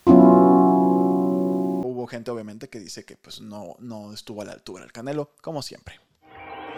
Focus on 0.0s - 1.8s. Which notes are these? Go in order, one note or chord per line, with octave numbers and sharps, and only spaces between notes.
F#3 B3 C#4 E4 F4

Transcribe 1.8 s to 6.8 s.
hubo gente obviamente que dice que pues no, no estuvo a la altura el Canelo, como siempre.